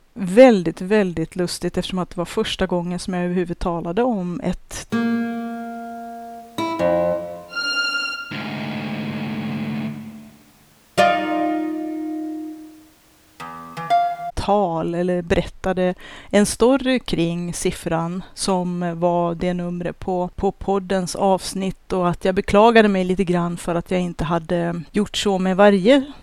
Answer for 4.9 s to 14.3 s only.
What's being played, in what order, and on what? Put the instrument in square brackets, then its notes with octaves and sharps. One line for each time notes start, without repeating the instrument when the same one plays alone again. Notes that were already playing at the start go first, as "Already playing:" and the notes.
[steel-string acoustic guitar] A#3
E4
F2
[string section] F6
[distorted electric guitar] D2 G#2
[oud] D#4 F4 D5
[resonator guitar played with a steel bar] E2
E3
F5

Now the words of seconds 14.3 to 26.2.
tal eller berättade en story kring siffran som var det numret på, på poddens avsnitt och att jag beklagade mig lite grann för att jag inte hade gjort så med varje